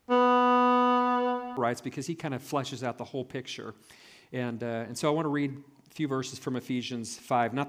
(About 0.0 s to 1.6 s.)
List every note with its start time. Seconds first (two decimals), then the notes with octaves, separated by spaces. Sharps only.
0.10 B3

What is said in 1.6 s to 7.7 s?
writes because he kind of fleshes out the whole picture. And, uh, and so I want to read a few verses from Ephesians 5, not